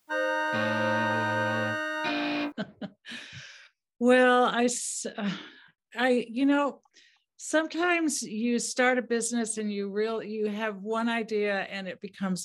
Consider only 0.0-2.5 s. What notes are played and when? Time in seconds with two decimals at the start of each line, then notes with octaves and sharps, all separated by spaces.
0.10 D#4 C5 A#5 F#6 G6
0.54 A2
2.06 D4 F4